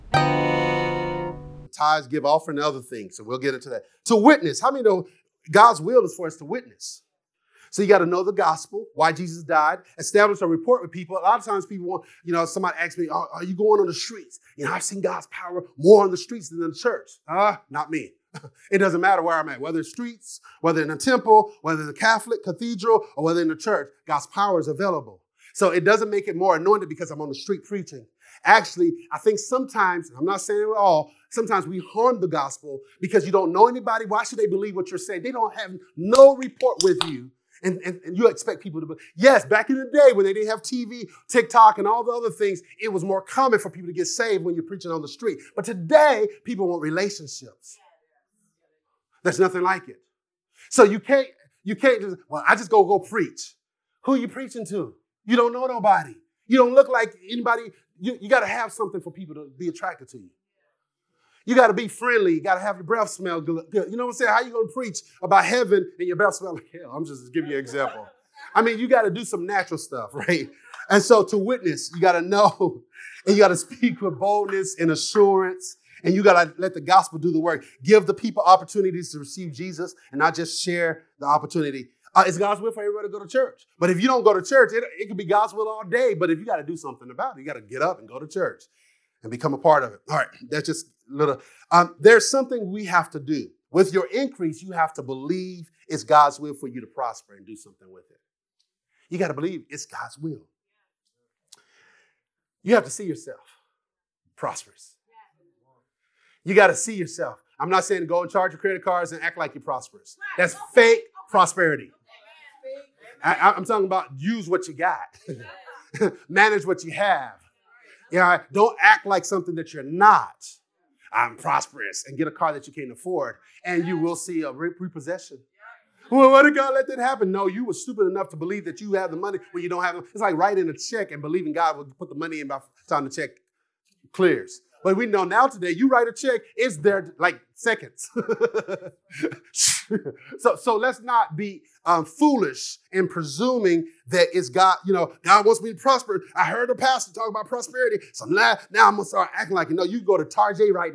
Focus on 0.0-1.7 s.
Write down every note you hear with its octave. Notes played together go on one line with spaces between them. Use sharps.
D3 F3 B3 F4 F#4 D#5 G5 A#5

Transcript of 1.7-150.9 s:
Tithes, give offering, and other things. So we'll get into that. To witness. How many know God's will is for us to witness? So you got to know the gospel, why Jesus died, establish a report with people. A lot of times people want, you know, somebody asks me, oh, are you going on the streets? You know, I've seen God's power more on the streets than in the church. Ah, uh, not me. it doesn't matter where I'm at, whether it's streets, whether in a temple, whether in a Catholic cathedral, or whether in the church, God's power is available. So it doesn't make it more anointed because I'm on the street preaching. Actually, I think sometimes, I'm not saying it at all, sometimes we harm the gospel because you don't know anybody. Why should they believe what you're saying? They don't have no report with you. And, and, and you expect people to believe. Yes, back in the day when they didn't have TV, TikTok, and all the other things, it was more common for people to get saved when you're preaching on the street. But today, people want relationships. There's nothing like it. So you can't, you can't just, well, I just go go preach. Who you preaching to? You don't know nobody. You don't look like anybody you, you got to have something for people to be attracted to you. You got to be friendly. You got to have your breath smell good. You know what I'm saying? How you going to preach about heaven and your breath smell like hell? I'm just giving you an example. I mean, you got to do some natural stuff, right? And so to witness, you got to know and you got to speak with boldness and assurance. And you got to let the gospel do the work. Give the people opportunities to receive Jesus and not just share the opportunity. Uh, it's God's will for everybody to go to church. But if you don't go to church, it, it could be God's will all day. But if you got to do something about it, you got to get up and go to church and become a part of it. All right, that's just little. Um, there's something we have to do. With your increase, you have to believe it's God's will for you to prosper and do something with it. You got to believe it's God's will. You have to see yourself prosperous. You got to see yourself. I'm not saying go and charge your credit cards and act like you're prosperous. That's fake prosperity. I, am talking about use what you got, manage what you have. You know, don't act like something that you're not. I'm prosperous and get a car that you can't afford, and you will see a repossession. Well, why did God let that happen? No, you were stupid enough to believe that you have the money when you don't have it. It's like writing a check and believing God will put the money in by the time the check clears. But we know now today, you write a check, it's there like seconds. so, so let's not be um, foolish in presuming that it's God, you know, God wants me to prosper. I heard a pastor talk about prosperity. So now, now I'm gonna start acting like, you know, you go to Target right